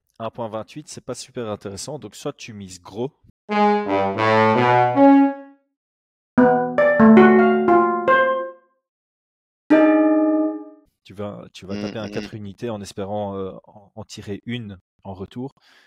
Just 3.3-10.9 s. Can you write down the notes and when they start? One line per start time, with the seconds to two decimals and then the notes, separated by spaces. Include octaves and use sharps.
3.51 G#3
3.87 G2
4.16 A2
4.55 B2
4.96 C#4
6.38 B3
6.78 D5
7.00 A3
7.17 F#4
7.39 F5
7.68 F4
8.08 C5
9.70 D4 D#4 G#4 D#5